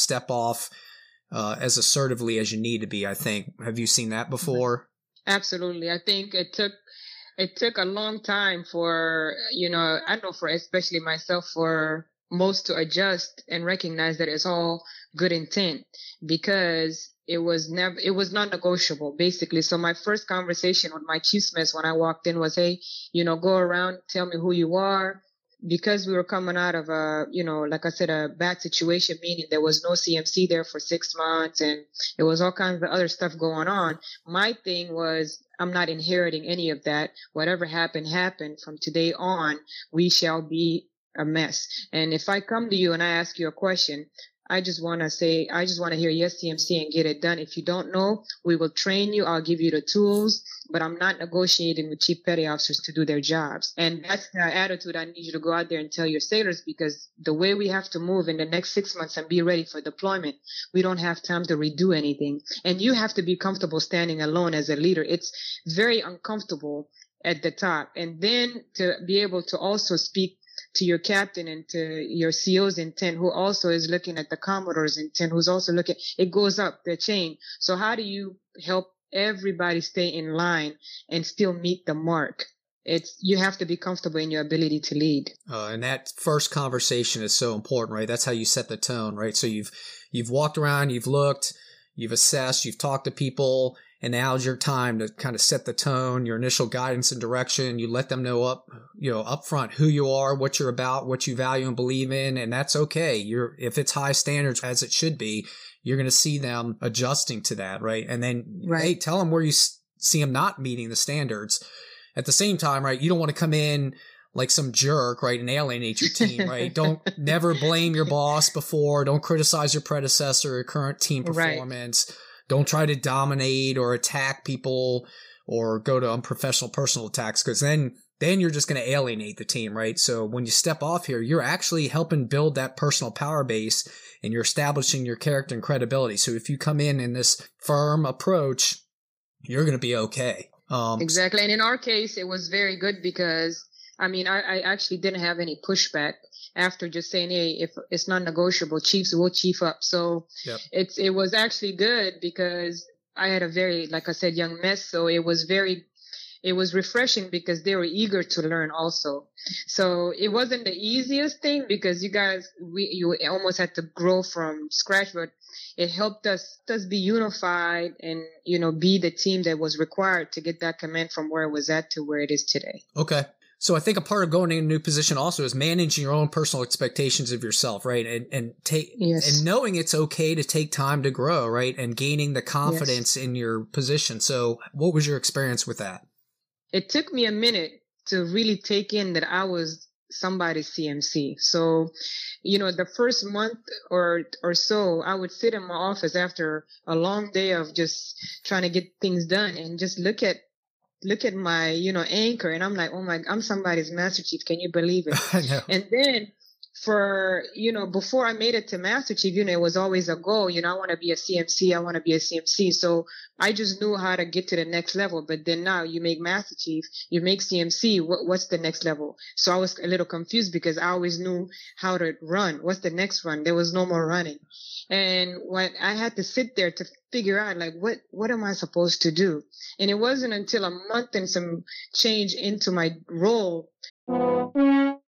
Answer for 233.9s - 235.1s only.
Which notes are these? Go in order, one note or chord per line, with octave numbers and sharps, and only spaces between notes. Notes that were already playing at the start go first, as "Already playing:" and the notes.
G#2 F3 B3
C#4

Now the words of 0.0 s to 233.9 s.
step off uh, as assertively as you need to be. I think. Have you seen that before? Absolutely. I think it took it took a long time for, you know, I know for especially myself for most to adjust and recognize that it's all good intent because it was never, it was not negotiable basically. So my first conversation with my chief smith when I walked in was, Hey, you know, go around, tell me who you are. Because we were coming out of a, you know, like I said, a bad situation, meaning there was no CMC there for six months and it was all kinds of other stuff going on. My thing was I'm not inheriting any of that. Whatever happened, happened. From today on, we shall be a mess. And if I come to you and I ask you a question, I just want to say, I just want to hear yes, CMC and get it done. If you don't know, we will train you. I'll give you the tools, but I'm not negotiating with chief petty officers to do their jobs. And that's the attitude I need you to go out there and tell your sailors because the way we have to move in the next six months and be ready for deployment, we don't have time to redo anything. And you have to be comfortable standing alone as a leader. It's very uncomfortable at the top. And then to be able to also speak to your captain and to your CO's intent, who also is looking at the Commodore's intent, who's also looking, it goes up the chain. So how do you help everybody stay in line and still meet the mark? It's, you have to be comfortable in your ability to lead. Uh, and that first conversation is so important, right? That's how you set the tone, right? So you've, you've walked around, you've looked, you've assessed, you've talked to people, and now's your time to kind of set the tone, your initial guidance and direction. You let them know up, you know, up front who you are, what you're about, what you value and believe in. And that's okay. You're, if it's high standards as it should be, you're going to see them adjusting to that. Right. And then, right. hey, tell them where you see them not meeting the standards. At the same time, right. You don't want to come in like some jerk, right, and alienate your team, right? don't never blame your boss before. Don't criticize your predecessor or current team performance. Right. Don't try to dominate or attack people or go to unprofessional personal attacks because then then you're just going to alienate the team, right? So when you step off here, you're actually helping build that personal power base and you're establishing your character and credibility. So if you come in in this firm approach, you're going to be okay. Um, exactly. And in our case, it was very good because I mean, I, I actually didn't have any pushback after just saying, Hey, if it's not negotiable, chiefs will chief up. So yep. it's, it was actually good because I had a very, like I said, young mess. So it was very, it was refreshing because they were eager to learn also. So it wasn't the easiest thing because you guys, we, you almost had to grow from scratch, but it helped us, us be unified and, you know, be the team that was required to get that command from where it was at to where it is today. Okay. So I think a part of going in a new position also is managing your own personal expectations of yourself, right? And, and take, yes. and knowing it's okay to take time to grow, right? And gaining the confidence yes. in your position. So what was your experience with that? It took me a minute to really take in that I was somebody's CMC. So, you know, the first month or, or so, I would sit in my office after a long day of just trying to get things done and just look at look at my, you know, anchor and I'm like, oh my, I'm somebody's master chief. Can you believe it? and then for, you know, before I made it to Master Chief, you know, it was always a goal. You know, I want to be a CMC. I want to be a CMC. So I just knew how to get to the next level. But then now you make Master Chief, you make CMC. What, what's the next level? So I was a little confused because I always knew how to run. What's the next run? There was no more running. And when I had to sit there to figure out like, what, what am I supposed to do? And it wasn't until a month and some change into my role